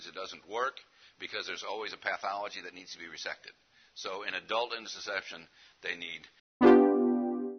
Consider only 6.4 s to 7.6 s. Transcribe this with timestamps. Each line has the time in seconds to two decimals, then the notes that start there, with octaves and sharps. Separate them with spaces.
6.61 B3 D4 F4 G4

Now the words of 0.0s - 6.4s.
It doesn't work because there's always a pathology that needs to be resected. So in adult intussusception, they need